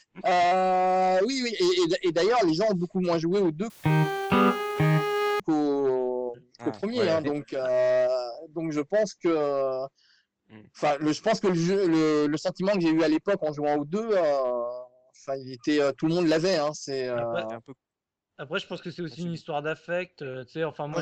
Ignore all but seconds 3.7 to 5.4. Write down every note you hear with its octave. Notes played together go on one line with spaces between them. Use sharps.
D#3 G4
G3 B3 G#4
D#3 G#4